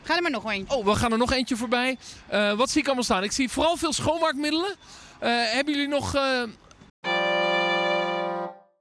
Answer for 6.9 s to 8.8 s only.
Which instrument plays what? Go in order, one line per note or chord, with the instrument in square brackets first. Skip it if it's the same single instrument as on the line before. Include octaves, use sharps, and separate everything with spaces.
[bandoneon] F3 G3 [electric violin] D5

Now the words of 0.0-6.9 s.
Ga er maar nog eentje. Oh, we gaan er nog eentje voorbij. Uh, wat zie ik allemaal staan? Ik zie vooral veel schoonmaakmiddelen. Uh, hebben jullie nog, uh, laten